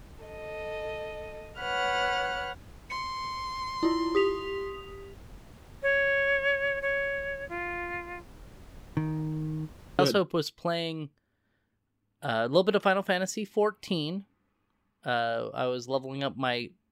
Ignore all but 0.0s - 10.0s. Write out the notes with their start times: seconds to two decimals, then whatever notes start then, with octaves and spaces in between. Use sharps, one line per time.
0.25 A4 D#5
1.60 B4 C#5 F#5 F6 F#6
2.90 C6 C#7
3.83 E4 F4
4.15 G4 D#6 B6 F7
5.82 C#5
6.82 C#5
7.48 F4
8.97 D#3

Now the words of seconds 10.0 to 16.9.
also was playing uh, a little bit of Final Fantasy 14. Uh, I was leveling up my